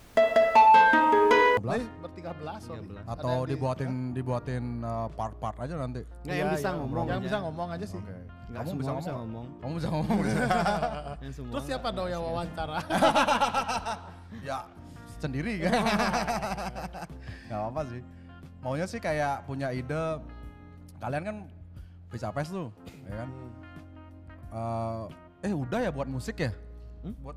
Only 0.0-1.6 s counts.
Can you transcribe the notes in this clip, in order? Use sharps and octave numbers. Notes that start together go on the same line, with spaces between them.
E5
E5
A5
C5
D#4
G#4
B4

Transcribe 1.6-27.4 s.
Eh, belas bertiga belas sorry. 13. Ada atau yang di- dibuatin dibuatin eh, part-part aja nanti. Nggak yang Iya, bisa iya. ngomong Yang bisa ngomong aja sih. Oke. Nggak Kamu bisa bisa ngomong. ngomong. Kamu bisa ngomong. Terus siapa dong yang wawancara? ya sendiri kan. Gak apa-apa sih. Maunya sih kayak punya ide. Kalian kan bisa pes tuh, ya kan? Eh, eh udah ya buat musik ya? Buat